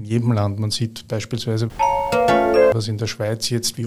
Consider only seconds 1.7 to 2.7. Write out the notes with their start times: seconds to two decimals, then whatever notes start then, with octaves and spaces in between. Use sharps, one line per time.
1.79 C#5 F5 A5 A#5
2.12 A#3 B4
2.28 A3 C#4 F4 A4 C#5
2.54 A4 C5 D5 E5